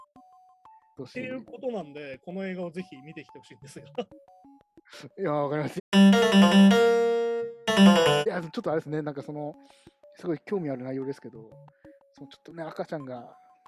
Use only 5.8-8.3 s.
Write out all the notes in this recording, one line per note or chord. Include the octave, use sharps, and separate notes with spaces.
G3
A#3
A3
G3
F3
G3
A#3
A3
G3
F3
E3
D3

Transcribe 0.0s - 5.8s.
どうっていうことなんで、この映画をぜひ見てきてほしいんですが。いや、わかります。